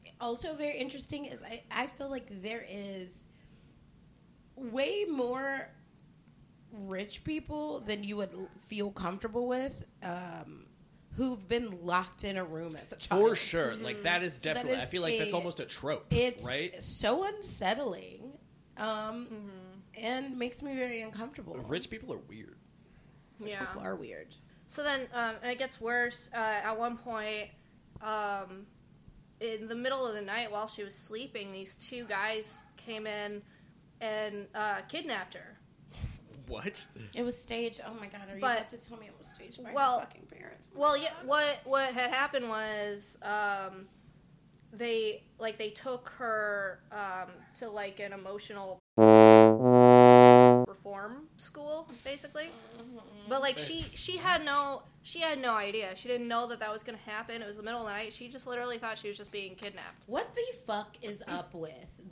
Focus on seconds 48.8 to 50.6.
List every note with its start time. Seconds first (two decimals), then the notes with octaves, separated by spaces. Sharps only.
48.98 A2
49.61 B2